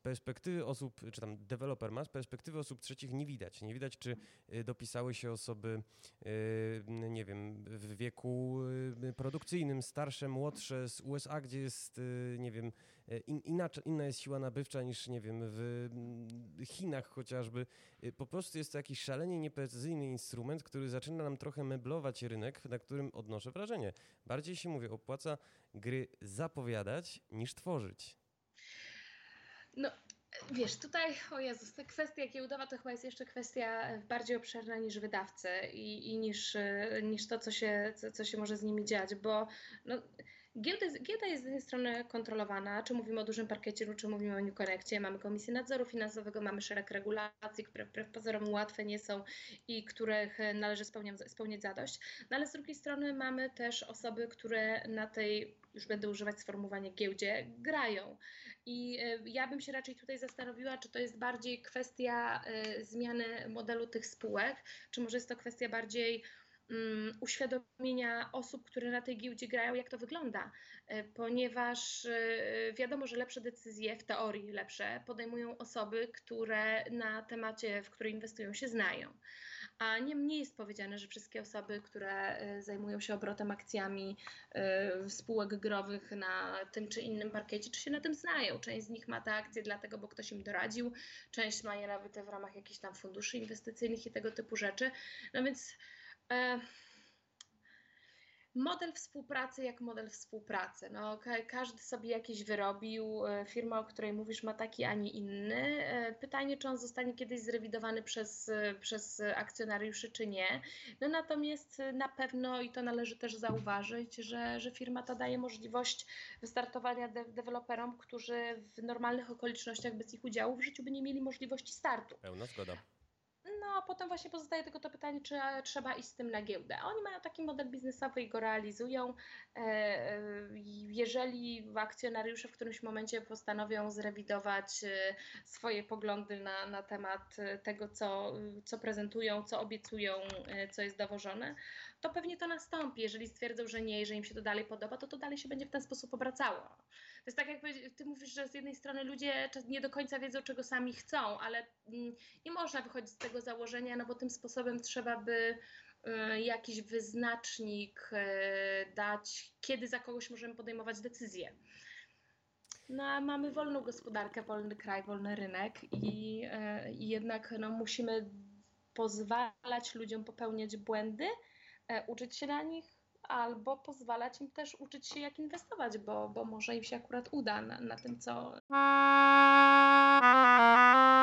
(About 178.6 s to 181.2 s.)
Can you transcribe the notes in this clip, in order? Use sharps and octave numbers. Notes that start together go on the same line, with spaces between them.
C#4
B3
C4
B3
A#3
B3
C4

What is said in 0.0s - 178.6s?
perspektywy osób, czy tam deweloper ma, z perspektywy osób trzecich nie widać. Nie widać, czy dopisały się osoby, nie wiem, w wieku produkcyjnym, starsze, młodsze z USA, gdzie jest, y, nie wiem, y, in, inaczej, inna jest siła nabywcza niż, nie wiem, w Chinach chociażby. Y, po prostu jest to jakiś szalenie nieprecyzyjny instrument, który zaczyna nam trochę meblować rynek, na którym odnoszę wrażenie. Bardziej się, mówię, opłaca gry zapowiadać niż tworzyć. No, Wiesz, tutaj, o Jezus, te kwestia giełdowa to chyba jest jeszcze kwestia bardziej obszerna niż wydawcy i, i niż, niż to, co się, co, co, się może z nimi dziać, bo no, Giełda, giełda jest z jednej strony kontrolowana, czy mówimy o dużym parkiecie, czy mówimy o New Connectie, mamy Komisję Nadzoru Finansowego, mamy szereg regulacji, które wbrew pozorom łatwe nie są i których należy spełniać, spełniać zadość, no ale z drugiej strony mamy też osoby, które na tej, już będę używać sformułowania giełdzie, grają. I e, ja bym się raczej tutaj zastanowiła, czy to jest bardziej kwestia e, zmiany modelu tych spółek, czy może jest to kwestia bardziej um, uświadomienia osób, które na tej giełdzie grają, jak to wygląda, e, ponieważ e, wiadomo, że lepsze decyzje, w teorii lepsze, podejmują osoby, które na temacie, w który inwestują, się znają. A nie, nie jest powiedziane, że wszystkie osoby, które e, zajmują się obrotem akcjami spółek growych na tym czy innym parkiecie, czy się na tym znają. Część z nich ma te akcje dlatego, bo ktoś im doradził, część ma je nawet w ramach jakichś tam funduszy inwestycyjnych i tego typu rzeczy. No więc model współpracy jak model współpracy. No, każdy sobie jakiś wyrobił. E, firma, o której mówisz, ma taki, a nie inny. E, pytanie, czy on zostanie kiedyś zrewidowany przez, przez akcjonariuszy, czy nie. No, natomiast na pewno, i to należy też zauważyć, że, że firma ta daje możliwość wystartowania de deweloperom, którzy w normalnych okolicznościach bez ich udziału w życiu by nie mieli możliwości startu. Pełna zgoda. No a potem właśnie pozostaje tylko to pytanie, czy trzeba iść z tym na giełdę. Oni mają taki model biznesowy i go realizują. E, e, jeżeli akcjonariusze w którymś momencie postanowią zrewidować e, swoje poglądy na, na temat tego, co, co prezentują, co obiecują, co jest dowożone, to pewnie to nastąpi. Jeżeli stwierdzą, że nie, że im się to dalej podoba, to to dalej się będzie w ten sposób obracało. To jest tak, jak ty mówisz, że z jednej strony ludzie nie do końca wiedzą, czego sami chcą, ale mm, nie można wychodzić z tego założenia, no bo tym sposobem trzeba by e, jakiś wyznacznik e, dać, kiedy za kogoś możemy podejmować decyzje. No a mamy wolną gospodarkę, wolny kraj, wolny rynek i, e, i jednak no, musimy pozwalać ludziom popełniać błędy, uczyć się na nich albo pozwalać im też uczyć się, jak inwestować, bo, bo może im się akurat uda na, na, tym, co,